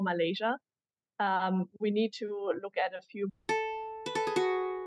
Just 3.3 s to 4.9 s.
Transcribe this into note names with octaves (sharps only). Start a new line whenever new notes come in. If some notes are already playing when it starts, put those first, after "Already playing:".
A4
B4
A4
G#4
F#4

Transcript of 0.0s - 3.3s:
Malaysia, um, we need to look at a few